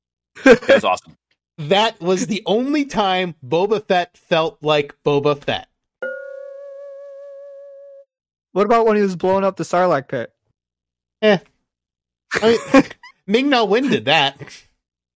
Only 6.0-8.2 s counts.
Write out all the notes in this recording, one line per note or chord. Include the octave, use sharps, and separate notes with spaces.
C5 C#5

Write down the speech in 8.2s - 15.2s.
What about when he was blowing up the Sarlacc pit? Eh. I mean, Ming Na Wen did that.